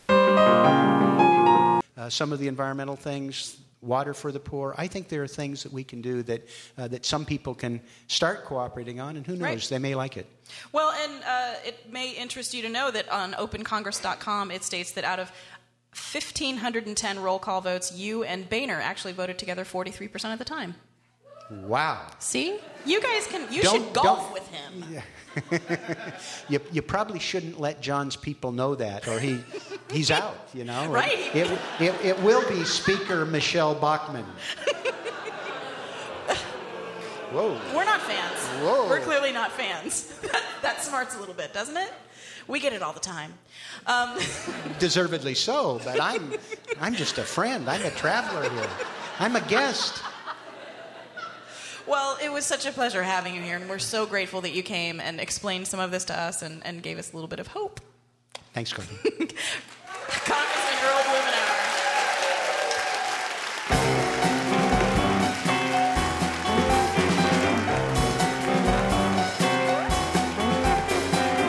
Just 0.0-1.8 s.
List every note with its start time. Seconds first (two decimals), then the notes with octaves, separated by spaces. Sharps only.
0.09 G3 C5
0.27 G3
0.37 D#5
0.46 A#2
0.64 C#3 G5
0.83 G3
1.01 G3
1.19 F3 G#5
1.37 A#2
1.46 A#5
1.55 F3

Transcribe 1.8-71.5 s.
uh, some of the environmental things, water for the poor. I think there are things that we can do that uh, that some people can start cooperating on, and who knows, Right. they may like it. Well, and uh, it may interest you to know that on opencongress.com it states that out of 1,510 roll call votes, you and Boehner actually voted together 43% of the time. Wow. See? You guys can, you Don't- should golf with him. you, you probably shouldn't let John's people know that, or he, he's out, you know. Right. It, it, it will be Speaker Michelle Bachmann. Whoa. We're not fans. Whoa. We're clearly not fans. that, that smarts a little bit, doesn't it? We get it all the time. Um, Deservedly so, but I'm, I'm just a friend. I'm a traveler here. I'm a guest. well, it was such a pleasure having you here, and we're so grateful that you came and explained some of this to us and, and gave us a little bit of hope. Thanks, Courtenay. Congressman Earl Blumenauer.